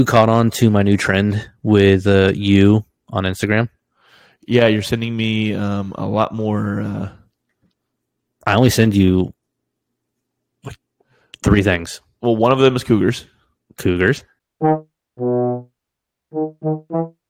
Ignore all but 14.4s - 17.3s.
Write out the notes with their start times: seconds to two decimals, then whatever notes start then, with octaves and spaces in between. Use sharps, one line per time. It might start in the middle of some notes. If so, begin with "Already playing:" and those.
14.62 D#3
15.19 B2
16.34 D#3
16.63 D#3
16.92 E3